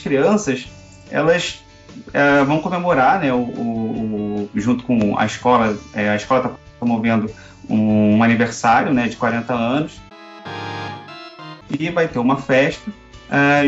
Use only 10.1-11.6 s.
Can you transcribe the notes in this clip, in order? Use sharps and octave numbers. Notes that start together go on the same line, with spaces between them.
G#3 E4
G#2 D3 F3 A#3 G4 G#5
E4 F4 E6
D#3 F4 C5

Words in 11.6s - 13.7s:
e vai ter uma festa. É,